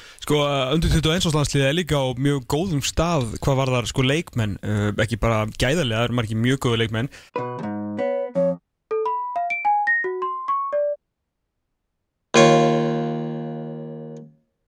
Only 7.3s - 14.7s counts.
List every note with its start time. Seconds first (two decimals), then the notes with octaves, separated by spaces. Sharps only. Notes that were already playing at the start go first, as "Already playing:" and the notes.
7.36 B2 B4
7.59 D#2 G#2
7.99 B3 C#5
8.35 F2 C#5
8.91 A4
9.06 B5
9.36 F5
9.50 D7
9.65 G#5
9.87 A#6
10.04 F#4
10.22 C6
10.48 C#6
10.73 D5
12.34 D#2 F4 C#5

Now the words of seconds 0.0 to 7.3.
Sko undir 21 áslansliðið er líka á mjög góðum stað hvað var þar sko leikmenn uh, ekki bara gæðarlega, það eru margir mjög góðu leikmenn.